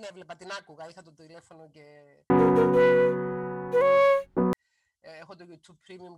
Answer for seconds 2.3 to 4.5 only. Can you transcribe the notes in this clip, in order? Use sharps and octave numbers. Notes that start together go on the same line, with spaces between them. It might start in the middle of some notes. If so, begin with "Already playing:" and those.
Already playing: C#3 F#3 B3 F#4
A#4
A#4
B4
B4
C#5
F#3 B3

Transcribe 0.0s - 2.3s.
έβλεπα, την άκουγα. Είχα το τηλέφωνο και